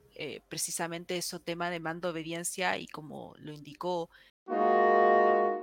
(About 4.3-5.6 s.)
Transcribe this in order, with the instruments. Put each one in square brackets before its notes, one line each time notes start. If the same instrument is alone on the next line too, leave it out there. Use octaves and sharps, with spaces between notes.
[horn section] G#3 A#3 D#4 F4 F#4